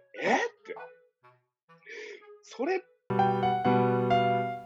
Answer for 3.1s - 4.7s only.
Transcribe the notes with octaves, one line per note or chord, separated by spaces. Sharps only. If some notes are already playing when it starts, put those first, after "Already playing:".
Already playing: B2 G3 B3
G5
F#5
B2 G3 B3 F#5
F5